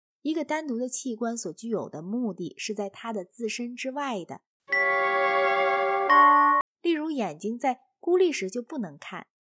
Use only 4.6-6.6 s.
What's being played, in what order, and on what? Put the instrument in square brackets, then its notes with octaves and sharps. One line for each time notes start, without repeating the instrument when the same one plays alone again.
[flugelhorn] G4 [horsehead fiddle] C#5 F5 [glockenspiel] B6
[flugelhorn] D4 [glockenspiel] C6 C#6 A#6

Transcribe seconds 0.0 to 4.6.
一个单独的器官所具有的目的是在它的自身之外的，